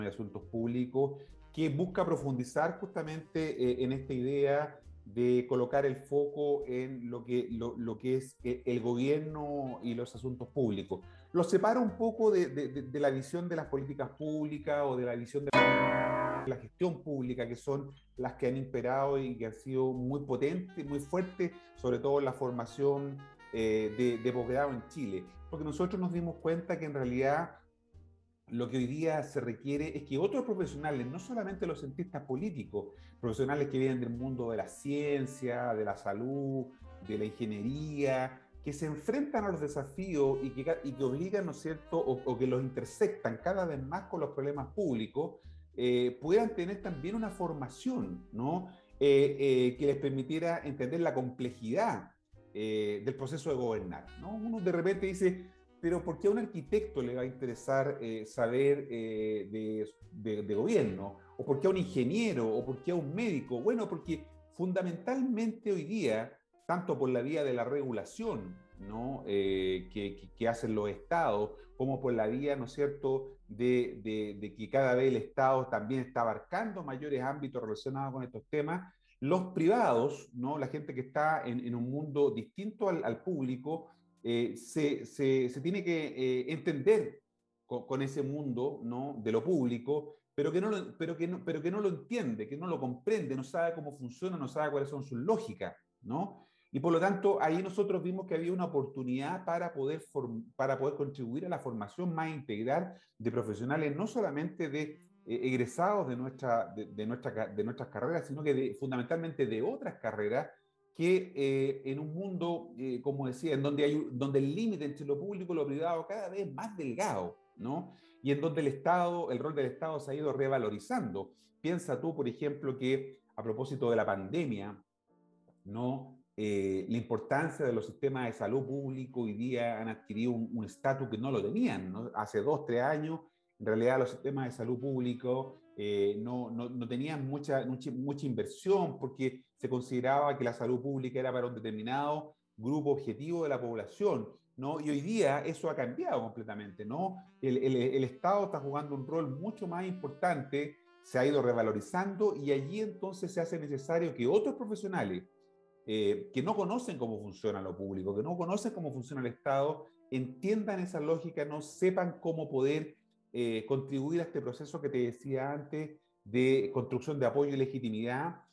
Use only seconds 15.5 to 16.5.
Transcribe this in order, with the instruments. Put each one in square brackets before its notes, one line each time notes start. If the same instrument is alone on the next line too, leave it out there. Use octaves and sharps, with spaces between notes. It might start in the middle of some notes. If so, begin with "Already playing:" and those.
[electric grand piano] C#2 C3 B5 [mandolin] D#4 B4 [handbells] D5 C#7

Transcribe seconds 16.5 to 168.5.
la gestión pública, que son las que han imperado y que han sido muy potentes, muy fuertes, sobre todo en la formación eh, de posgrado en Chile. Porque nosotros nos dimos cuenta que en realidad lo que hoy día se requiere es que otros profesionales, no solamente los cientistas políticos, profesionales que vienen del mundo de la ciencia, de la salud, de la ingeniería, que se enfrentan a los desafíos y que, obligan, ¿no es cierto?, o, que los intersectan cada vez más con los problemas públicos, eh, puedan tener también una formación, ¿no?, eh, eh, que les permitiera entender la complejidad del proceso de gobernar, ¿no? Uno de repente dice, pero ¿por qué a un arquitecto le va a interesar eh, saber eh, de, gobierno? ¿O por qué a un ingeniero? ¿O por qué a un médico? Bueno, porque fundamentalmente hoy día, tanto por la vía de la regulación ¿no? Eh, que, hacen los estados, como por la vía, ¿no es cierto?, de, que cada vez el Estado también está abarcando mayores ámbitos relacionados con estos temas, los privados, ¿no? la gente que está en, un mundo distinto al, al público, eh, se, se, tiene que eh, entender con, ese mundo ¿no? de lo público, pero que, no lo, pero, que no, pero que no lo entiende, que no lo comprende, no sabe cómo funciona, no sabe cuáles son sus lógicas. ¿no? Y por lo tanto, ahí nosotros vimos que había una oportunidad para poder, para poder contribuir a la formación más integral de profesionales, no solamente de eh, egresados de, nuestra, de, nuestra, de nuestras carreras, sino que fundamentalmente de otras carreras que eh, en un mundo, eh, como decía, en donde, hay, donde el límite entre lo público y lo privado cada vez es más delgado, ¿no? Y en donde el Estado, el rol del Estado se ha ido revalorizando. Piensa tú, por ejemplo, que a propósito de la pandemia, ¿no? Eh, la importancia de los sistemas de salud público hoy día han adquirido un estatus que no lo tenían, ¿no? Hace dos, tres años en realidad los sistemas de salud público eh, no, no, no, tenían mucha, mucha, inversión porque se consideraba que la salud pública era para un determinado grupo objetivo de la población, ¿no? Y hoy día eso ha cambiado completamente, ¿no? El, el, el Estado está jugando un rol mucho más importante, se ha ido revalorizando y allí entonces se hace necesario que otros profesionales eh, que no conocen cómo funciona lo público, que no conocen cómo funciona el Estado, entiendan esa lógica, no sepan cómo poder eh, contribuir a este proceso que te decía antes de construcción de apoyo y legitimidad